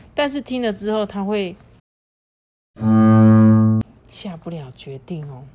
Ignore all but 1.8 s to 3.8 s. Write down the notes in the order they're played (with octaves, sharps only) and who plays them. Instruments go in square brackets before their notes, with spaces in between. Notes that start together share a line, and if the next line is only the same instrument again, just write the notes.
[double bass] A2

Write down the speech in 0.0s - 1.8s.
但是听了之后，他会